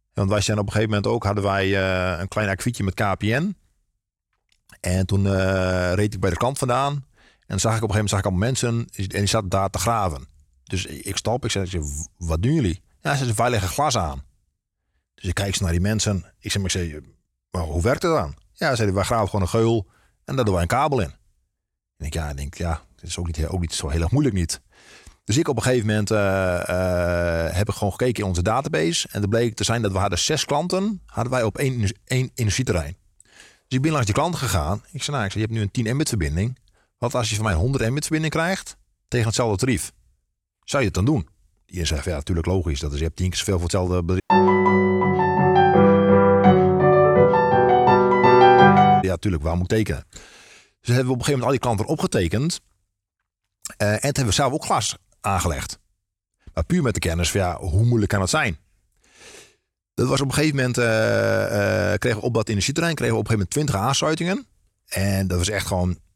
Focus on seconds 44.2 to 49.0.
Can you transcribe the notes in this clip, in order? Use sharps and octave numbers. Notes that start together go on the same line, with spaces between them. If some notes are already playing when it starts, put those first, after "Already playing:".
G2 F#3 A5
B5
G2 F#3 B5
F#2 D3 F#3 B5
A5
F#2 D3 F#3 A5
G5
G2 E3 G3
G2 E3 G3
F#2 D3 F#3 F#5
F#2 D3 F#3 D5
D5
A4
E2 B2 G3 B4
A5
E2 B2 G3 G5
F#5
B2 G3 A5
B5
B2 G3 A5
G5
G2 D3 G3 G5
F#5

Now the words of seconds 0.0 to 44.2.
Want wij zijn op een gegeven moment ook, hadden wij uh, een klein akkefietje met KPN. En toen uh, reed ik bij de klant vandaan. En dan zag ik op een gegeven moment zag ik allemaal mensen en die zaten daar te graven. Dus ik stop, ik zeg, wat doen jullie? Ja, ze wij leggen glas aan. Dus ik kijk eens naar die mensen. Ik zeg, maar, ik zeg maar hoe werkt het dan? Ja, zeiden wij graven gewoon een geul en daar doen wij een kabel in. En ik, ja, denk, ja, het is ook niet, ook niet zo heel erg moeilijk niet. Dus ik op een gegeven moment uh, uh, heb ik gewoon gekeken in onze database. En er bleek te zijn dat we hadden zes klanten, hadden wij op één, één energieterrein. Dus ik ben langs die klant gegaan. Ik zei, nou, ik zei, je hebt nu een 10 Mbit verbinding. Wat als je van mij 100 Mbit verbinding krijgt tegen hetzelfde tarief? Zou je het dan doen? Die zei, ja, natuurlijk logisch. Dat is, je hebt tien keer zoveel voor hetzelfde.